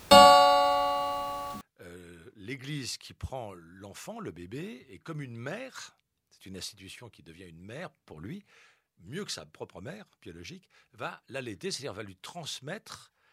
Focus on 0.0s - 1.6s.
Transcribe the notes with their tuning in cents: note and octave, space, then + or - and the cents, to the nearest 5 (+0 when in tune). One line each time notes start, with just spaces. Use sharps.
C#4 +40 F#5 -15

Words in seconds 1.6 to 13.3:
euh, l'Église qui prend l'enfant, le bébé, et comme une mère, c'est une institution qui devient une mère pour lui, mieux que sa propre mère biologique, va l'allaiter, c'est-à-dire va lui transmettre